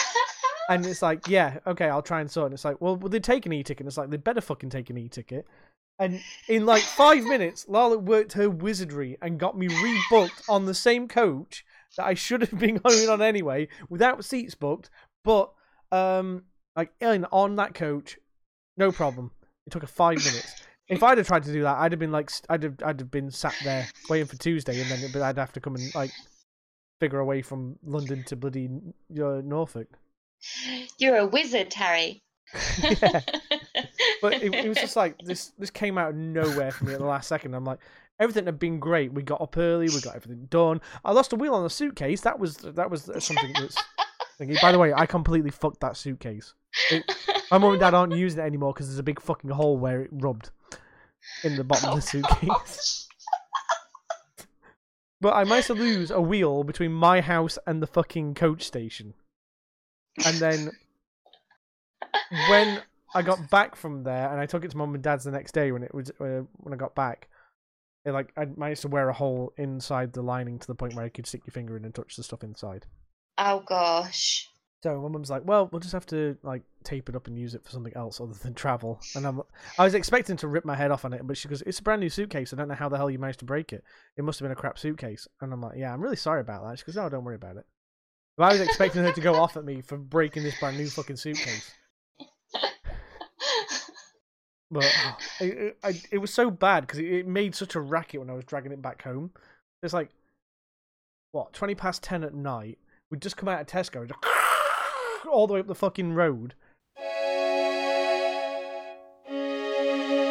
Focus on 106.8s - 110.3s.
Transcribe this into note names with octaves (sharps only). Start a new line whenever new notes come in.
C#4 F#4 C#5 E5 G#5
C#4 G#4 D#5